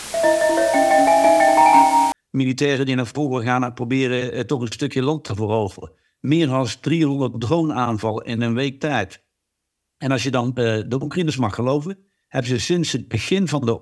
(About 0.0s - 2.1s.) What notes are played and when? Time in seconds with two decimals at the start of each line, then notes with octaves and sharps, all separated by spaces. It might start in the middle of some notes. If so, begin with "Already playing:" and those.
0.14 E5
0.23 E4 D#5
0.41 D#5
0.49 E4
0.57 C#5 E5
0.74 C#4 D#5 G5
0.91 D#5 G5
0.98 C#4
1.07 E5 G#5
1.24 D#4 E5 G#5
1.40 D#5 G5
1.48 D#4
1.57 G5 A#5
1.66 G#5
1.73 C#4 G5 A#5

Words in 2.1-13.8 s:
militairen die naar voren gaan en proberen eh, toch een stukje land te veroveren. Meer dan 300 drone-aanvallen in een week tijd. En als je dan de Oekraïners mag geloven, hebben ze sinds het begin van de